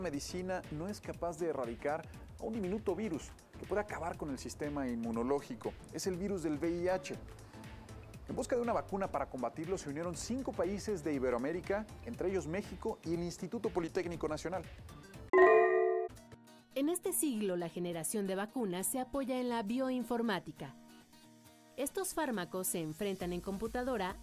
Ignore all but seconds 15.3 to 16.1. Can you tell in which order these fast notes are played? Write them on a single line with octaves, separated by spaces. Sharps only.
F#4 E5 F5 A4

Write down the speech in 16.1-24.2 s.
En este siglo la generación de vacunas se apoya en la bioinformática estos fármacos se enfrentan en computadora